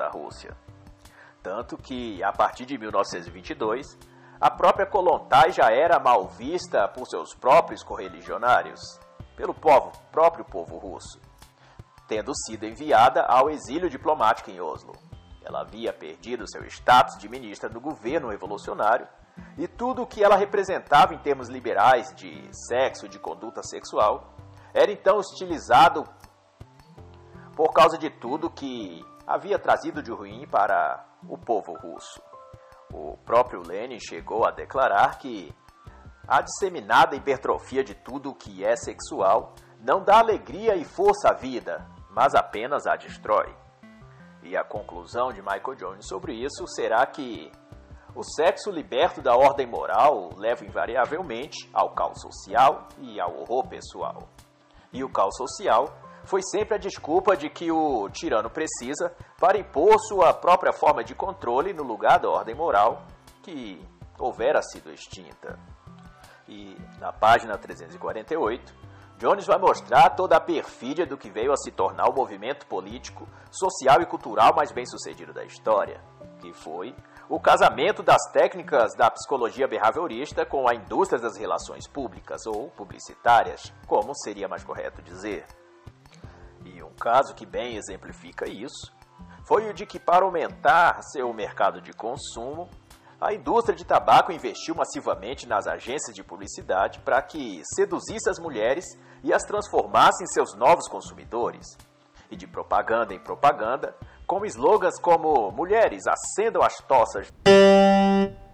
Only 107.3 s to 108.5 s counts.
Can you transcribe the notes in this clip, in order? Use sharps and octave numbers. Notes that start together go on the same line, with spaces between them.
G3